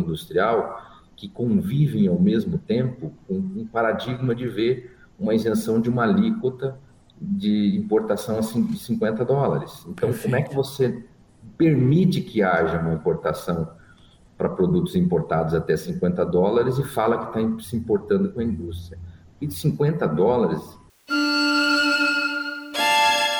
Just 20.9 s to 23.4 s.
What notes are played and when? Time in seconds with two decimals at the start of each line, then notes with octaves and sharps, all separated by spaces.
21.10 D4 F6 F#6 E7
22.75 D5 F5 A5 G#6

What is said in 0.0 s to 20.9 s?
industrial que convivem ao mesmo tempo com um paradigma de ver uma isenção de uma alíquota de importação de 50 dólares. Então, Perfeito. como é que você permite que haja uma importação para produtos importados até 50 dólares e fala que está se importando com a indústria? E de 50 dólares